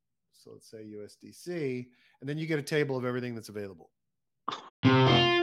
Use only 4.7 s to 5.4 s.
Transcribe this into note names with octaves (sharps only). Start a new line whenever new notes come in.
C3
F4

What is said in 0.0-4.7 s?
So let's say USDC, and then you get a table of everything that's available.